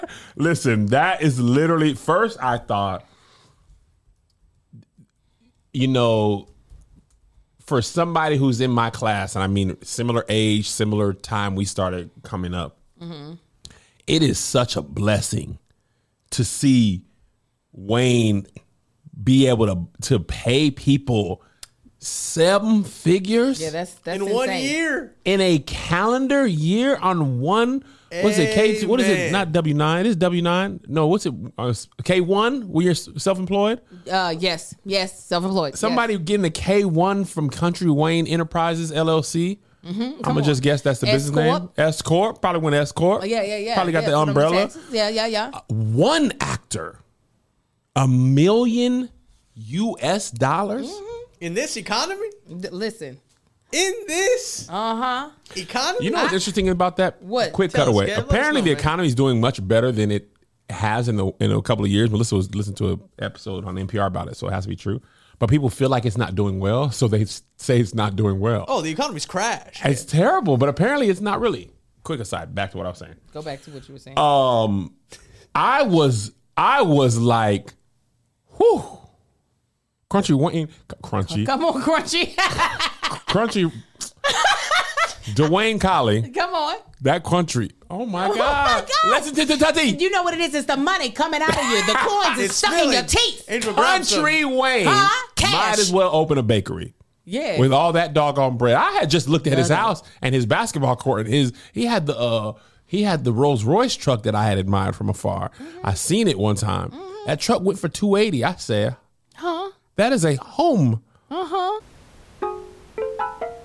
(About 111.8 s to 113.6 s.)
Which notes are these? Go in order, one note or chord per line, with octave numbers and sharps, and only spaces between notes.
F#4 G#4 G#5 D#6
A4 C5
G#5 A5 B5 E6 F#6
A#4 E5 F5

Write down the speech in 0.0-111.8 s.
Listen, that is literally first I thought you know for somebody who's in my class and I mean similar age, similar time we started coming up. it is such a blessing to see Wayne be able to to pay people seven figures Yeah, that's that's in one year. in a calendar year on one. What's it? K two? What is it? Not W nine. It's W nine. No, what's it? Uh, K one. Where you're self employed. Uh yes, yes, self-employed. Somebody yes. getting a K one from Kountry Wayne Enterprises LLC. I'm gonna just guess that's the S business name. S Corp. Probably went S Corp. Oh, yeah, yeah, yeah. Probably got yeah, the put 'em in umbrella. Texas. Yeah, yeah, yeah. One actor, a million U.S. dollars. Mm-hmm. In this economy? D- listen. In this Uh-huh. economy? You know what's interesting about that? What? Quick Tell us, cutaway. Gav. Let us Apparently, know, the man. economy is doing much better than it has in the in a couple of years. Melissa was listening to an episode on NPR about it, so it has to be true. But people feel like it's not doing well, so they s- say it's not doing well. Oh, the economy's crashed. It's terrible, but apparently it's not really. Quick aside, back to what I was saying. Go back to what you were saying. Um, I was I was like, whew, crunchy Wayne, crunchy, Come on, Crunchy. crunchy. Dwayne Collie, Come on. that country. Oh my god! God. Listen to the Tati. You know what it is? It's the money coming out of you. The coins is It's stuck in your teeth. Angel, grab some. Kountry Wayne Huh? Cash. might as well open a bakery. Yeah. With all that doggone bread, I had just looked at his Yeah, house and his basketball court and his. He had the uh He had the Rolls Royce truck that I had admired from afar. Mm-hmm. I seen it one time. That truck went for 280. I said, huh? That is a home. Uh-huh.